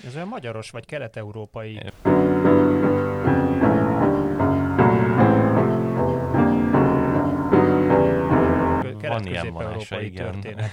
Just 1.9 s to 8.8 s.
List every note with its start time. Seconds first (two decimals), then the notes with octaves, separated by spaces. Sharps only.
2.05 F#2 D3 F#3 B3
2.44 G2 D3 F#3 B3 E4
2.83 G2 D3 G3 B3
3.23 F2 C#3 F#3 B3
3.61 A#1 G#2 E3 A3 C#4
4.00 D#2 D3 G3
4.39 F#1 F#2 C#3
4.78 C2 A#2 F#3 A3
5.17 A1 A2 E3 G#3 C4
5.56 C3 F3 A3
5.95 F1 E2 C3 E3
6.34 F2 D3 G3 A#3
6.73 F1 D#2 C#3 F#3
7.12 F#1 F#2 D3
7.52 G2 D3 F#3 B3 D#4
7.90 E2 C#3 E3 G3
8.29 F1 E2 C3 D#3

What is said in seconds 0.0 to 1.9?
Ez olyan magyaros, vagy kelet-európai,